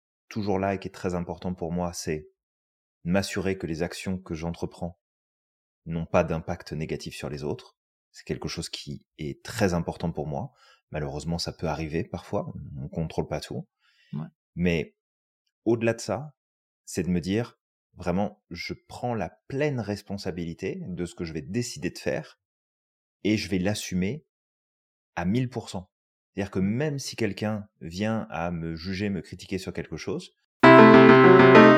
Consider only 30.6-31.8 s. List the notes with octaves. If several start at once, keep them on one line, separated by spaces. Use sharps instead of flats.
C3 E4
A3
C3
C3
F#3
C3
A3 D#4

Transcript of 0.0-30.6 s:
toujours là et qui est très important pour moi, c'est m'assurer que les actions que j'entreprends n'ont pas d'impact négatif sur les autres. C'est quelque chose qui est très important pour moi. Malheureusement, ça peut arriver parfois. On contrôle pas tout. Ouais. Mais au-delà de ça, c'est de me dire vraiment, je prends la pleine responsabilité de ce que je vais décider de faire et je vais l'assumer à 1000%. C'est-à-dire que même si quelqu'un vient à me juger, me critiquer sur quelque chose,